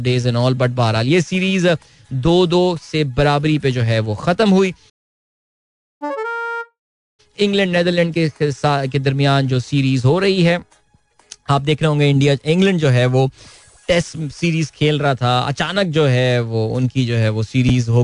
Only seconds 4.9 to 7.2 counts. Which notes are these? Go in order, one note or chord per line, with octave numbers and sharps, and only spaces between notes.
D4
C#5
A4
A#4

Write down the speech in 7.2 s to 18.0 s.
इंग्लैंड, नेदरलैंड के के दरमियान जो सीरीज़ हो रही है, आप देख रहे होंगे, इंडिया, इंग्लैंड जो है, वो टेस्ट सीरीज़ खेल रहा था। अचानक जो है वो, उनकी जो है वो सीरीज़ हो